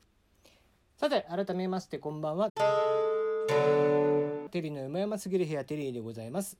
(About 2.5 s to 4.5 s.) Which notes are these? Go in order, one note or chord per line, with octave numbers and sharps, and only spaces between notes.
G#3 A4
D3 F#3 B3 D4